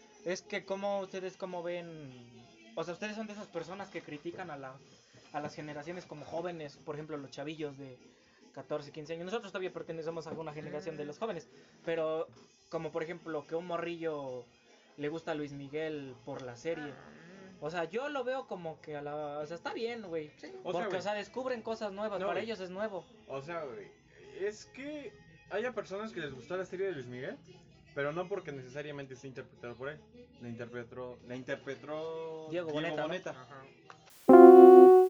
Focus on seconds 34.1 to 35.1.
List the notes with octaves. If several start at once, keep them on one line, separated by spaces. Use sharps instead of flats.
C4 F4 F#4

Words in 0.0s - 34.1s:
es que como ustedes como ven, o sea, ustedes son de esas personas que critican a, la, a las generaciones como jóvenes, por ejemplo, los chavillos de 14, 15 años. Nosotros todavía pertenecemos a alguna generación de los jóvenes, pero como por ejemplo que un morrillo le gusta a Luis Miguel por la serie. O sea, yo lo veo como que a la... O sea, está bien, güey. O sea, Porque, o sea, descubren cosas nuevas. No, Para ellos es nuevo. O sea, güey, es que haya personas que les gustó la serie de Luis Miguel, pero no porque necesariamente esté interpretado por él. La interpretó, la interpretó Diego Boneta, ¿no?